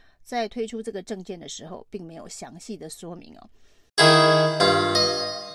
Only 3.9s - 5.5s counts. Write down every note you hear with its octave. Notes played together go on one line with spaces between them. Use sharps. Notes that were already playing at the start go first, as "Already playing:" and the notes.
D#3 E4 G#4
G2 F4
D#5